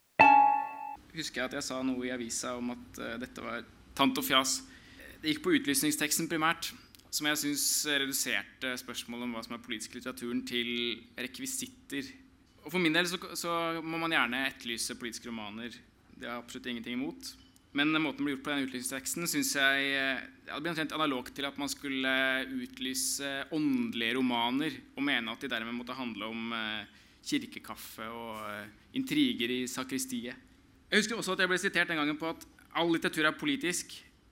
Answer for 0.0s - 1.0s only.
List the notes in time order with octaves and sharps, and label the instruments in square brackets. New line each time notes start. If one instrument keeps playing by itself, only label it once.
[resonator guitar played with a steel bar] C#4 F#5 G#5 [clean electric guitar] A5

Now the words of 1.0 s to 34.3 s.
husker jeg at jeg sa noe i avisa om at uh, dette var tant og fjas. Det gikk på utlysningsteksten primært, som jeg syns reduserte spørsmålet om hva som er politisk litteraturen, til rekvisitter. Og For min del så, så må man gjerne etterlyse politiske romaner. Det har absolutt ingenting imot. Men måten det ble gjort på den utlysningsteksten, syns jeg eh, ja, det ble omtrent analogt til at man skulle utlyse åndelige romaner og mene at de dermed måtte handle om eh, kirkekaffe og eh, intriger i sakristiet. Jeg husker også at jeg ble sitert den gangen på at all litteratur er politisk,